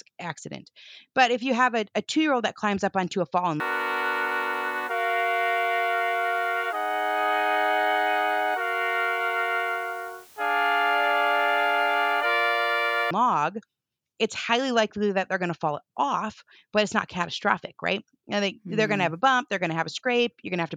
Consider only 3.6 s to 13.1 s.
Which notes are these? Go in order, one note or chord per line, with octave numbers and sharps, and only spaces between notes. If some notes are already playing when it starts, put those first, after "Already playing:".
Already playing: B3 D4 F#4 A#4
F#4 A#4 F5
D#4 G#4 D#5 F#5
F#4 A#4 F5
D4 G#4 D5 F5
F4 A#4 D5 F5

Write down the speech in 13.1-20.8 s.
log, it's highly likely that they're going to fall off, but it's not catastrophic, right? And they, they're going Mm. to have a bump, they're going to have a scrape, you're going to have to